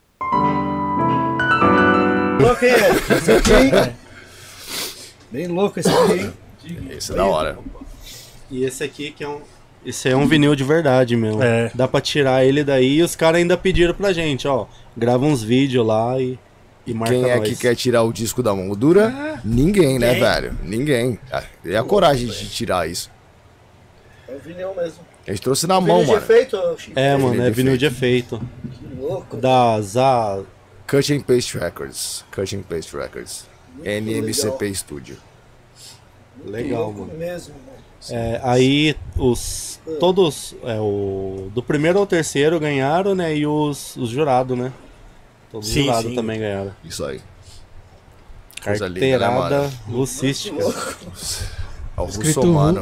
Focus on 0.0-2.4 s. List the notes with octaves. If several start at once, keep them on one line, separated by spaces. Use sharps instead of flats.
C6
E2 D3 G3 B5
C3 E3 A3 E4
F#6
E6
G2 F#3 B3 E4 D6
F#6
E6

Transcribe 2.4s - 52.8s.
Louco, hein, Eric? Esse aqui, hein? Bem louco esse aqui, hein? Esse é da hora. E esse aqui que é um. Aí é um vinil de verdade, meu. É. Dá pra tirar ele daí e os caras ainda pediram pra gente, ó. Grava uns vídeos lá e, e marca Quem é nós. que quer tirar o disco da moldura? Ninguém, né, velho? Ninguém. Ah, E a coragem de tirar isso. É o vinil mesmo. A gente trouxe na mão, Vinil de mano. efeito, Chico? É, mano, Vinil é de vinil de efeito. Que louco. Da Za. Cut and Paste Records. Cut and Paste Records. NMCP Studio. Legal, louco mano. mesmo, mano. É, aí os. Todos. É, o, do primeiro ao terceiro ganharam, né? E os, os jurados, né? Todos os Sim, jurados sim. também ganharam. Isso aí. Linda, né, Carteirada mano? russística. É o Escrito russomano.